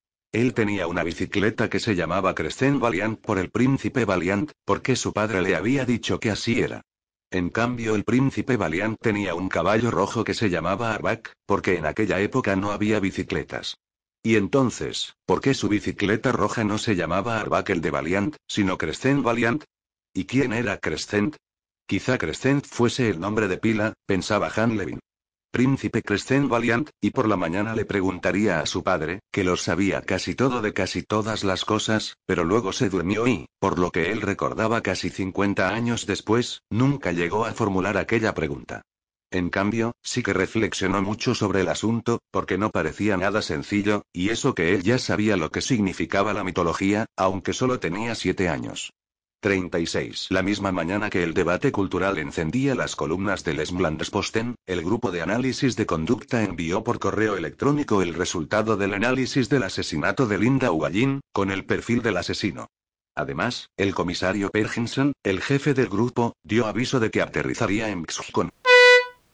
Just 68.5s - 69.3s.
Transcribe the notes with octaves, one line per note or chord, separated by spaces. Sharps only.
B4